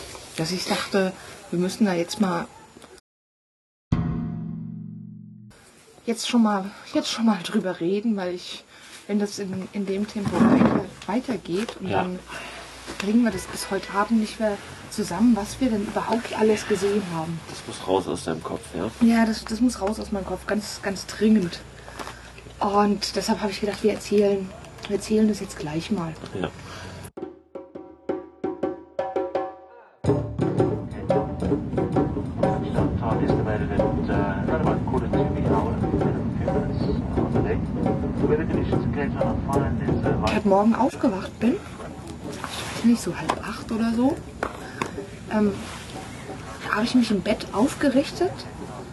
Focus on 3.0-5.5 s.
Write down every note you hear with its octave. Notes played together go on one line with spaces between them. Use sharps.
A#2 E3 G#3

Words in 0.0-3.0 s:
dass ich dachte, wir müssen da jetzt mal,